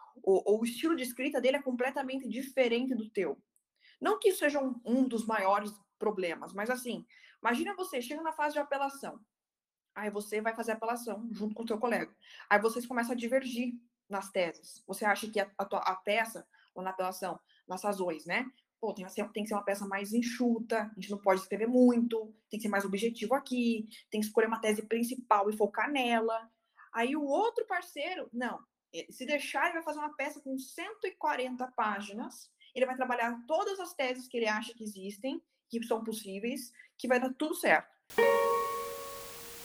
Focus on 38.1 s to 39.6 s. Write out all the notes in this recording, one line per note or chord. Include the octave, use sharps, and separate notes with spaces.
A#4 C#5